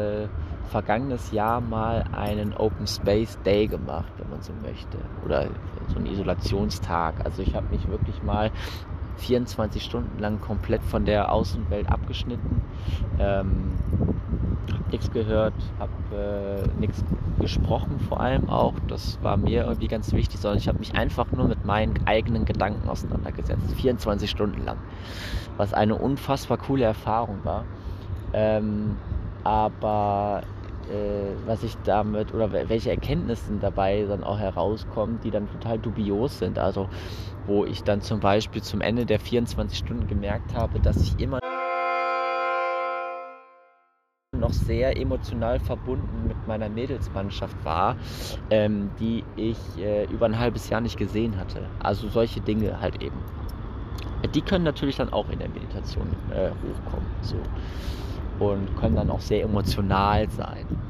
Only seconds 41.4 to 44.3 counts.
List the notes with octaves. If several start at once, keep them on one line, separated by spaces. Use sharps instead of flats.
C4 F4 A#4